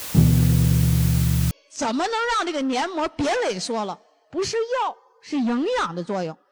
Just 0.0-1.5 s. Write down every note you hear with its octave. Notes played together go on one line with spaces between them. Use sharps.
D2 B2 D#3 E3